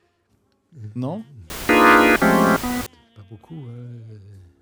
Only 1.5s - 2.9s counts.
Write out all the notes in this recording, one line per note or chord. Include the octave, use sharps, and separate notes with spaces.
A#3 D4 D#4 F4 G#4 B4
F3 G#3 A3 C4 C#4 G4
B3